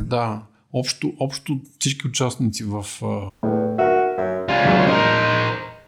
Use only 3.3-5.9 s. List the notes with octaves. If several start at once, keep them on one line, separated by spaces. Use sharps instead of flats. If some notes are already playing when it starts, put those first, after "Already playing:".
E2 A2
F#4 A#4 E5
F#2 E5
G3 C#4 F4
E2 F#3 G#3
D#4 A#4 C5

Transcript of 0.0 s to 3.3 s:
да общо, общо всички участници в,